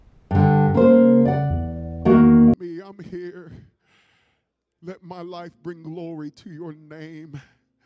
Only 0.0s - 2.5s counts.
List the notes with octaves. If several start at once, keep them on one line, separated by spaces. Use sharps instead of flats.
G2 D3
C#3 A#3 C5
D5 F#5
E2
D#3 A#3 F#4